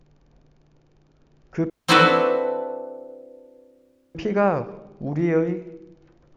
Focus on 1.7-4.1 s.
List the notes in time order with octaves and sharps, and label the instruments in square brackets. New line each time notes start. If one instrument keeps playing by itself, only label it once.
[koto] C4 D4 E4 F#4 A4 B4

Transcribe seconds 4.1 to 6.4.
피가 우리의